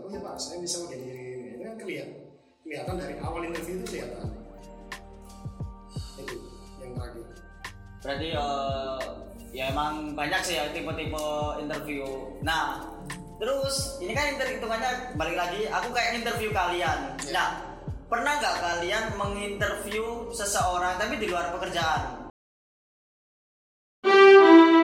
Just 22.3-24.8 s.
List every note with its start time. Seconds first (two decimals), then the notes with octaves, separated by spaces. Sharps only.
24.07 G4
24.44 E4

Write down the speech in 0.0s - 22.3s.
Oh iya pak, saya bisa gini gini. gini. Itu kan kelihatan, kelihatan dari awal interview itu kelihatan. Itu yang terakhir. Berarti eh, ya emang banyak sih ya tipe-tipe interview. Nah, terus ini kan hitungannya balik lagi. Aku kayak interview kalian. Ya. Nah, pernah nggak kalian menginterview seseorang tapi di luar pekerjaan?